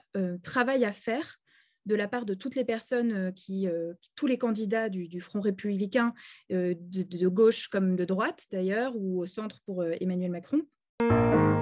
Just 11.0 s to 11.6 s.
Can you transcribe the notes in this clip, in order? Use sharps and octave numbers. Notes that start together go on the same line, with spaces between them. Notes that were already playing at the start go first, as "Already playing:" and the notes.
Already playing: A#3 A#4
A#1
G#2 D#3